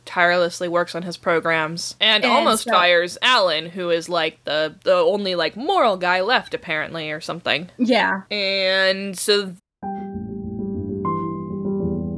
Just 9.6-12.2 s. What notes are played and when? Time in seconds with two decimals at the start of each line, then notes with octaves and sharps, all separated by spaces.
9.82 G3 G5
9.98 G3
10.13 A1
10.29 G3
10.43 A1
10.59 G3
10.74 G2
10.89 G3
11.04 E3 C6
11.20 E3
11.35 G3
11.50 G3
11.65 G3
11.80 E2
11.95 G3